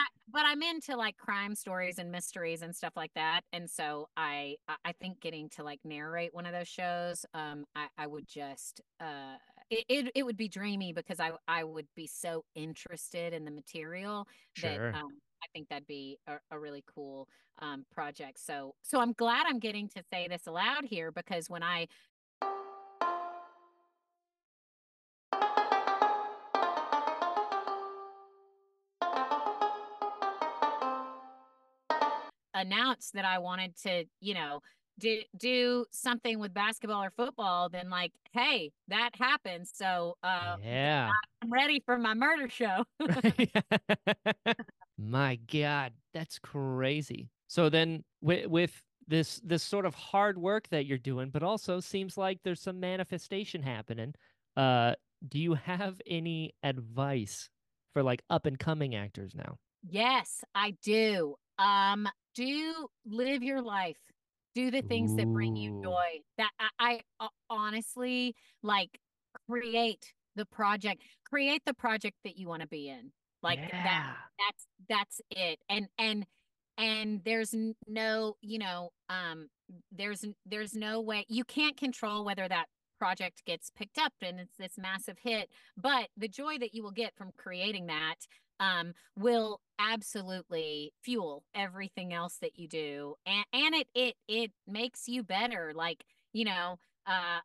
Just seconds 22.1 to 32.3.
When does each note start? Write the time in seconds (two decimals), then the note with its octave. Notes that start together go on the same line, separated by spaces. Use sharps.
22.42 G4
23.01 F4
25.33 G4
25.42 G#4
25.57 G#4
25.72 G4
25.87 G4
26.02 G#4
26.55 G4
26.62 F4
26.77 D#4
26.92 D4
27.07 D#4
27.22 F4
27.37 G#4
27.52 G4
27.67 G4
29.02 F4
29.13 D4
29.16 C4
29.31 D4
29.46 G#4
29.61 G#4
30.02 G#4
30.22 G4
30.41 D#4
30.62 D4
30.82 C4
31.90 D#4
32.01 D4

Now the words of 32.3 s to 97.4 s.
announced that I wanted to, you know, do do something with basketball or football, then like, hey, that happens. So uh yeah. I'm ready for my murder show. My God, that's crazy. So then with with this this sort of hard work that you're doing, but also seems like there's some manifestation happening. Uh, do you have any advice for like up and coming actors now? yes, I do. Um, do live your life. Do the things that bring you joy. That I, I uh, honestly like create the project, create the project that you want to be in. Like that that's that's it and and and there's no you know um there's there's no way you can't control whether that project gets picked up and it's this massive hit but the joy that you will get from creating that um will absolutely fuel everything else that you do and and it it it makes you better like you know uh